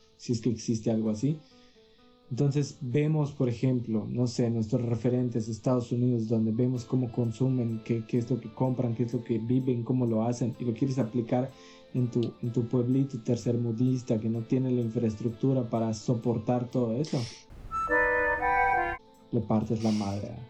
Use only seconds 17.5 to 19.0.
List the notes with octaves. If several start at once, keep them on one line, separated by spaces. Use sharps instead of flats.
E6
D#4 B4 D5
B4 F#5 G5
F4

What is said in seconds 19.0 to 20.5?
le partes la madre